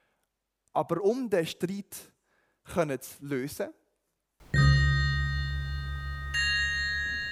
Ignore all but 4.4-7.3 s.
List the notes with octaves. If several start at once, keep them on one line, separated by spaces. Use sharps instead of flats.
C#2 D#6 G6 A#6
G#6 A#6 F7